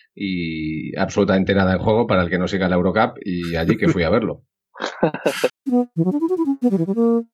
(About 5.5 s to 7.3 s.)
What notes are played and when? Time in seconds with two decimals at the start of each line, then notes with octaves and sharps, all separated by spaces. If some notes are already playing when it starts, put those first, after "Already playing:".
5.67 C#4
5.71 B3
5.96 E3
6.05 F#3
6.12 D4
6.21 E4
6.29 F#4
6.38 E4
6.46 C#4
6.62 B3
6.71 G3
6.78 E3
6.87 G3
6.95 A#3